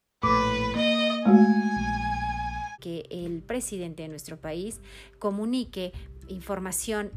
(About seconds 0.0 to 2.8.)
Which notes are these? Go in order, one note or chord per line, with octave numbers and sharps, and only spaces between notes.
A#1 A2 B4 D6
A#3 D#5
G#3 A3 F#4 G#5
A#1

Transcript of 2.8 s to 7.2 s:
que el presidente de nuestro país comunique información